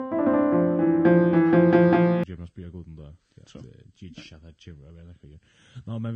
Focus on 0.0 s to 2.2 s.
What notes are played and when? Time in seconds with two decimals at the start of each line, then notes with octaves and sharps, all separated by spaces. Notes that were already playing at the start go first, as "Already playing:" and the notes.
Already playing: C4
0.11 E4
0.19 D4
0.26 C4
0.34 D4
0.52 F3
0.79 E3
1.05 F3
1.33 E3
1.53 F3
1.73 F3
1.93 F3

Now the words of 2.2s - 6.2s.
gjemmer spyrir god om da. Gigi shat at gjemmer av vekkran gjør. Nå, men